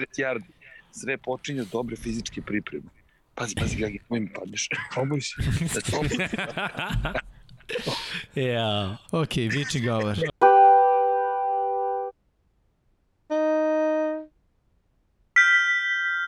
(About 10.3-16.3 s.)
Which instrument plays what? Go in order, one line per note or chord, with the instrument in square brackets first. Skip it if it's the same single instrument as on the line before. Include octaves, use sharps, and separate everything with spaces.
[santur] G4 B4
[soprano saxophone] D#4
[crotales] F6 G6 [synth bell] B6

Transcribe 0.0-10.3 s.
yardi. Sve počinje od dobre fizičke pripreme. Pazi, pazi, Gagi, moj mi padneš. Oboj se. Se. ja, Okej, witching hour.